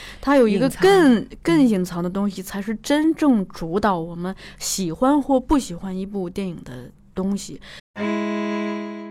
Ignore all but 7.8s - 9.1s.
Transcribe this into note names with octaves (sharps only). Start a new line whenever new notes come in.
G#3 E4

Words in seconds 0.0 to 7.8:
它有一个更更隐藏的东西，才是真正主导我们喜欢或不喜欢一部电影的东西。